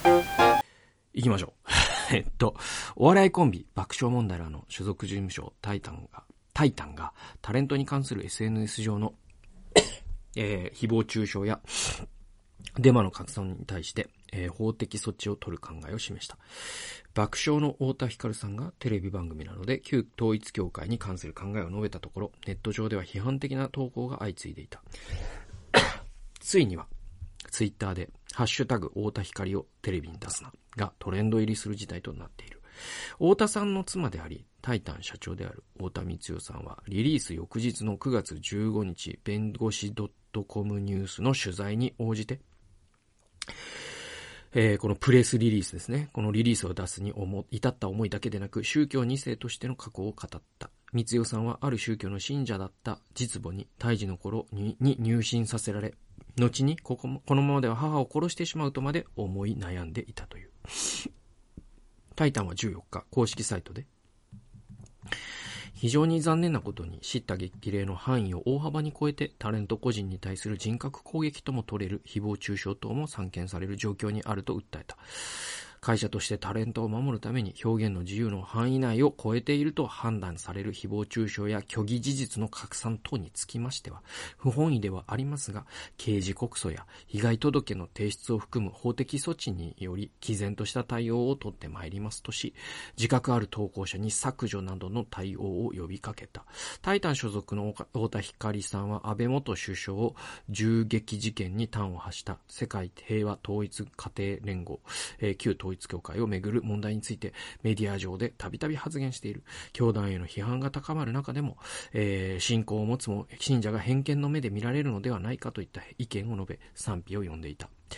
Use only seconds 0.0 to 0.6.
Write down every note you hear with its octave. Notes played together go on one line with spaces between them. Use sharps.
F3 G5
C4 F4 A#4 D5 G#5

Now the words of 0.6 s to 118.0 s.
行きましょう。えっと、お笑いコンビ、爆笑問題らの所属事務所、タイタンが、タイタンが、タレントに関する SNS 上の えー、誹謗中傷やデマの拡散に対して、えー、法的措置を取る考えを示した。爆笑の太田光さんがテレビ番組などで旧統一協会に関する考えを述べたところ、ネット上では批判的な投稿が相次いでいた。ついには、ツイッターで、ハッシュタグ太田光をテレビに出すな、がトレンド入りする事態となっている。太田さんの妻であり、タイタン社長である太田光代さんは、リリース翌日の9月15日、弁護士 .com ニュースの取材に応じて、えー、このプレスリリースですね。このリリースを出すに 至った思いだけでなく、宗教2世としての過去を語った。三代さんはある宗教の信者だった実母に胎児の頃に入信させられ、後にこここのままでは母を殺してしまうとまで思い悩んでいたという。タイタンは14日、公式サイトで、非常に残念なことに、叱咤激励の範囲を大幅に超えて、タレント個人に対する人格攻撃とも取れる誹謗中傷等も散見される状況にあると訴えた。会社としてタレントを守るために表現の自由の範囲内を超えていると判断される誹謗中傷や虚偽事実の拡散等につきましては、不本意ではありますが、刑事告訴や被害届の提出を含む法的措置により、毅然とした対応をとってまいりますとし、自覚ある投稿者に削除などの対応を呼びかけた。タイタン所属の太田光さんは安倍元首相を銃撃事件に端を発した世界平和統一家庭連合、えー、旧統統一教会をめぐる問題についてメディア上でたびたび発言している。教団への批判が高まる中でも、えー、信仰を持つも信者が偏見の目で見られるのではないかといった意見を述べ、賛否を呼んでいた。